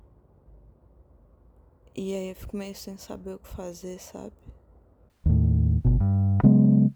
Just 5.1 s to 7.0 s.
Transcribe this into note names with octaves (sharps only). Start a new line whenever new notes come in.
D#2 A2
G1 B2
G2
C#3 F#3 G#3 B3